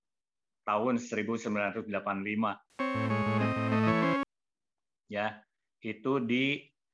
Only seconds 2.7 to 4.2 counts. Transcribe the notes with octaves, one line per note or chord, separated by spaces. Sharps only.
C4 C#5
A2
G#3 C#5
A2
C4 D#5
A2
A3 D#5
D#5
E3 C#5
C#4 C5